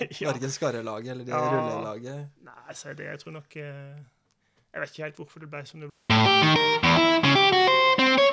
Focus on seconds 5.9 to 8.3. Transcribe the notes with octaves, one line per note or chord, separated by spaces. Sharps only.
A2
G4
D#3
A#4
E2
E4
C#3
G4
F#4
C5
C4
C#5